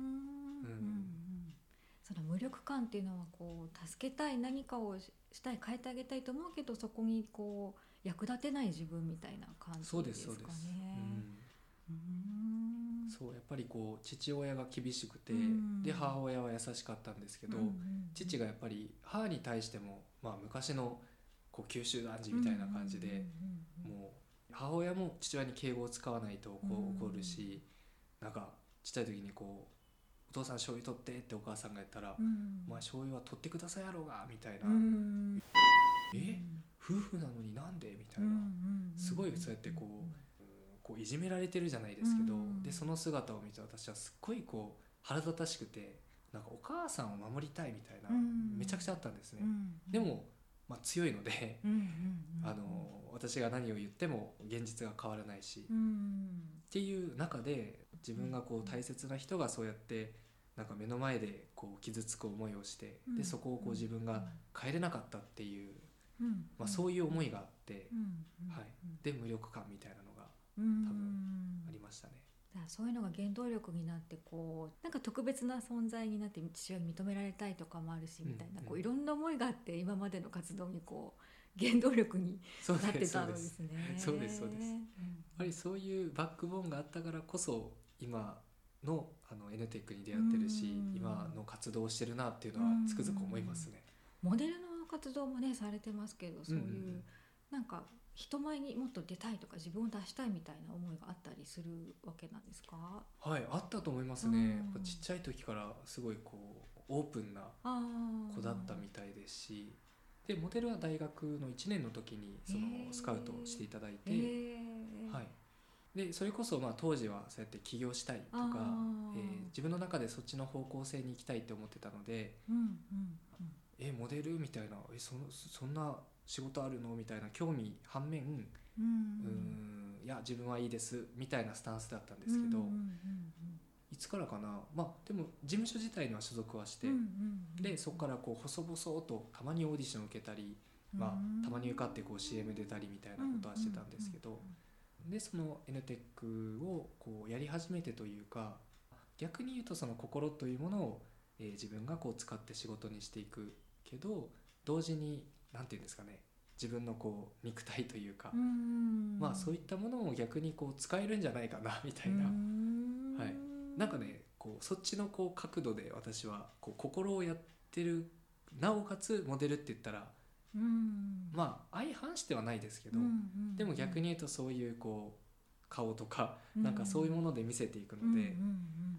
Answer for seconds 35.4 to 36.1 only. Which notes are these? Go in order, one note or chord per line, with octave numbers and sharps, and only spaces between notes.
B5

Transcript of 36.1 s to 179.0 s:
え？夫婦なのになんで？みたいな、うんうんすごいそうやってこううんこういじめられてるじゃないですけど、うん。でその姿を見て私はすっごいこう腹立たしくてなんかお母さんを守りたいみたいな、うん。めちゃくちゃあったんですね。うん。でも、まあ、強いので、あの私が何を言っても現実が変わらないし、っうん。ていう中で自分がこう大切な人がそうやってなんか目の前でこう傷つく思いをして、うん。でそこをこう自分が変えれなかったっていう、うん。まあ、そういう思いがあって、はい、で無力感みたいなのがうん。多分ありましたね。そういうのが原動力になってこうなんか特別な存在になって父親に認められたいとかもあるしみたいな、うん。こういろんな思いがあって今までの活動にこう原動力になってたのですすね。そうです。そうです。ん。やっぱりそういうバックボーンがあったからこそ今 のあの N テックに出会ってるしうん。今の活動をしてるなっていうのはつくづく思いますね。モデルの活動もねされてますけどそういう、うんうんうん。なんか人前にもっと出たいとか自分を出したいみたいな思いがあったりするわけなんですか？はいあったと思いますうん。ね。ちっちゃい時からすごいこうオープンなあ子だったみたいですし。でモデルは大学の1年の時にそのスカウトをしていただいて、へー。はい、でそれこそまあ当時はそうやって起業したいとかえー自分の中でそっちの方向性に行きたいって思ってたのでうんうんうんえモデルみたいなえそのそんな仕事あるの？みたいな興味反面うんうーんいや自分はいいですみたいなスタンスだったんですけど、うんうんいつからかなまあでも事務所自体には所属はして、うんうんうんうん。でそこからこう細々とたまにオーディション受けたり、まあ、たまに受かってこう CM 出たりみたいなことはしてたんですけど、でその N テックをこうやり始めてというか 逆に言うとその心というものを、えー自分がこう使って仕事にしていくけど同時に何て言うんですかね自分のこう肉体というか、うんまあそういったものを逆にこう使えるんじゃないかな みたいな、はい。なんかねこうそっちのこう角度で私はこう心をやってるなおかつモデルって言ったらうん。まあ相反してはないですけど、うんうんでも逆に言うとそういうこう顔とかうん。なんかそういうもので見せていくので、うんうんうん